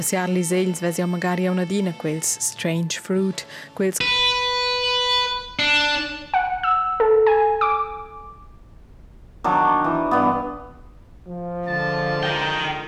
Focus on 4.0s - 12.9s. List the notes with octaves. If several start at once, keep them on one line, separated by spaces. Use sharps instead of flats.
B4
D4
F#5
E6
A4
G#5
D6
D#3 F#3 D4
E3
G2 B3
F3
D3 G#3 F4 A5
A#4 G5